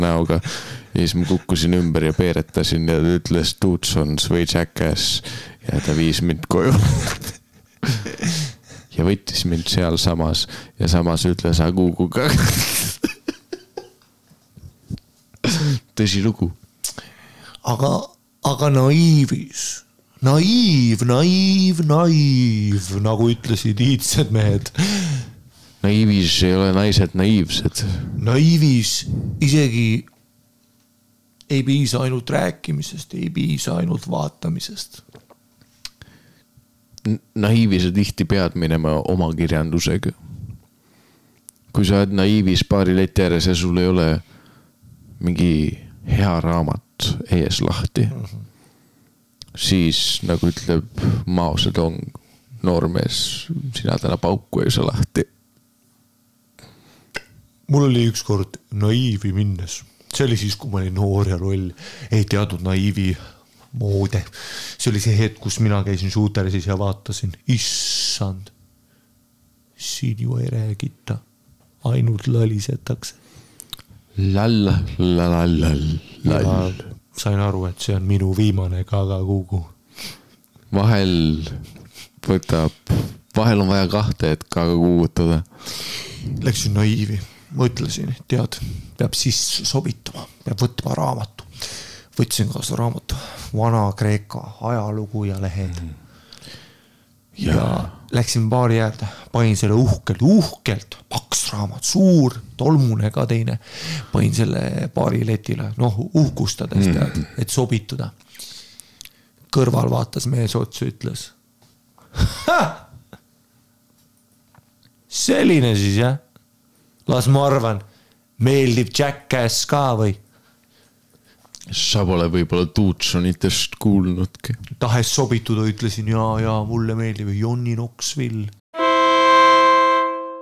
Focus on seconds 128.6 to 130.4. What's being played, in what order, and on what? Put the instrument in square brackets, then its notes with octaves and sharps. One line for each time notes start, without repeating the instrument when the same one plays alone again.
[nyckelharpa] E4 C5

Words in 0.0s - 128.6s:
näoga. ja siis ma kukkusin ümber ja peeretasin ja ta ütles dudes on way jackass ja ta viis mind koju. ja võttis mind sealsamas ja samas ütles Aguguga. tõsilugu. aga, aga naiivis, naiiv, naiiv, naiiv, nagu ütlesid iidsed mehed. naiivis ei ole naised naiivsed. naiivis isegi ei piisa ainult rääkimisest, ei piisa ainult vaatamisest. naiivi sa tihti pead minema oma kirjandusega. kui sa oled naiivis baari leti ääres ja sul ei ole mingi hea raamat ees lahti mm, -hmm. Siis nagu ütleb Mao Zedong, noormees, sina täna pauku ei saa lahti. mul oli ükskord naiivi minnes, see oli siis, kui ma olin noor ja loll, ei teadnud naiivi moode. see oli see hetk, kus mina käisin Shootersis ja vaatasin, issand. siin ju ei räägita, ainult lalisetakse. lall, lall, lall, lall. Sain aru, et see on minu viimane kagakugu. vahel võtab, vahel on vaja kahte, et ka kuugutada. Läksin naiivi, mõtlesin, tead, peab sisse sobituma, peab võtma raamatu. võtsin kaasa raamatu, Vana-Kreeka ajalugu ja lehed. Ja, ja läksin baari äärde, panin selle uhkelt, uhkelt, paks raamat, suur, tolmune ka teine. panin selle baari letile, noh uhkustades tead, et sobituda. kõrval vaatas mees otsa, ütles. selline siis jah las ma arvan, meeldib Jackass ka või? Sa pole võib-olla Tucsonitest kuulnudki. tahes sobituda, ütlesin ja, ja mulle meeldib Johnny Knoxville